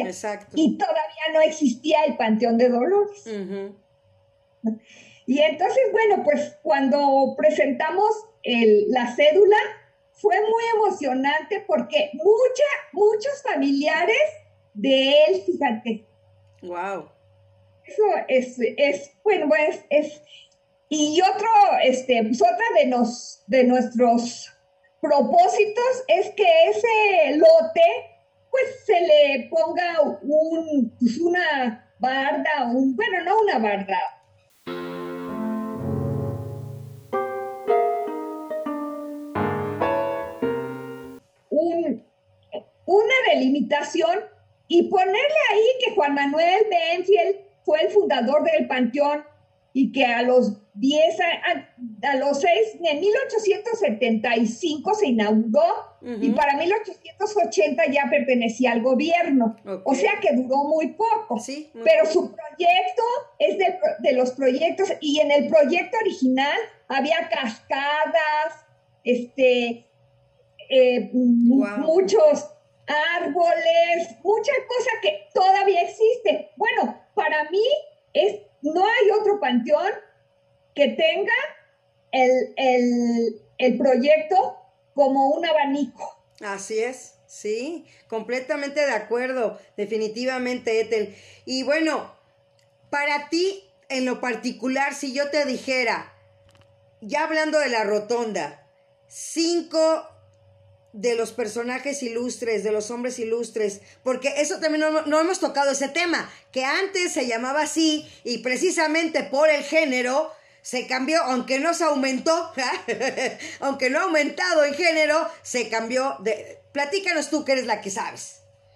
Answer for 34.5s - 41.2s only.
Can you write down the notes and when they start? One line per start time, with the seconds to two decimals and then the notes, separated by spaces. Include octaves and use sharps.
34.67 C4 F4 A4
35.27 A3
35.77 F#2 A2 C#3
37.13 G4 C5
37.68 G#4 A#4 E5 F5
38.07 D#4
38.50 D#5
38.66 D4
39.35 G#2 D3 A#3
39.80 E4 B4 C#5 A5
40.42 C3 A#4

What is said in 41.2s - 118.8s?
un, una delimitación y ponerle ahí que Juan Manuel Benfield fue el fundador del Panteón y que a los 10, a, los 6, en 1875 se inauguró y para 1880 ya pertenecía al gobierno. O sea que duró muy poco. Sí, pero su proyecto es de, de, los proyectos y en el proyecto original había cascadas, este, eh, muchos árboles, mucha cosa que todavía existe. Bueno, para mí es, no hay otro panteón que tenga el, el proyecto como un abanico. Así es, sí, completamente de acuerdo, definitivamente, Ethel. Y bueno, para ti, en lo particular, si yo te dijera, ya hablando de la rotonda, cinco de los personajes ilustres, de los hombres ilustres, porque eso también no, hemos tocado ese tema, que antes se llamaba así y precisamente por el género se cambió, aunque no se aumentó, aunque no ha aumentado en género, se cambió de... Platícanos tú que eres la que sabes.